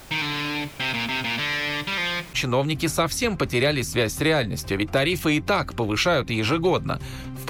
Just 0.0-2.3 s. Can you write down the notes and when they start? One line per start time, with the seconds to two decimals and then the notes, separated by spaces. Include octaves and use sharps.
0.11 D#3
0.21 D3
0.80 C3
0.94 A#2
1.09 C3
1.24 A#2
1.38 D3
1.87 G3
1.97 F3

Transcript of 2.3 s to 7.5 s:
чиновники совсем потеряли связь с реальностью, ведь тарифы и так повышают ежегодно. В